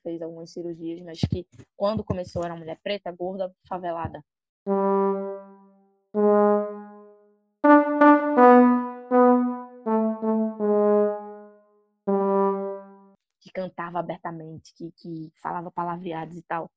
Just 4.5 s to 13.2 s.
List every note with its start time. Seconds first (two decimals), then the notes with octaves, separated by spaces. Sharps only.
4.67 G3
6.15 G#3
7.64 D4
8.01 D4
8.37 B3
9.11 B3
9.86 A3
10.23 A3
10.60 G#3
12.08 G3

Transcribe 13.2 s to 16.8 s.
que cantava abertamente, que, que falava palavreados e tal.